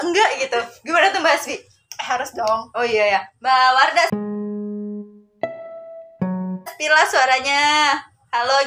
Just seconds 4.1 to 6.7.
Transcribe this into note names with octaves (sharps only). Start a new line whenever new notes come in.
G#3
E5
F#3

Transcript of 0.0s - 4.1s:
enggak gitu. Gimana tuh Mbak Asfi? Eh, harus dong. Oh iya ya, Mbak Warda